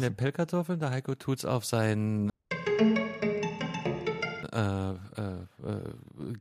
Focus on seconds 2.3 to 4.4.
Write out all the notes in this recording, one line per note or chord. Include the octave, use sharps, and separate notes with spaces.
C5
G#4
A3
C#5
G#3
A5
C4
A5
C#2
A4
F5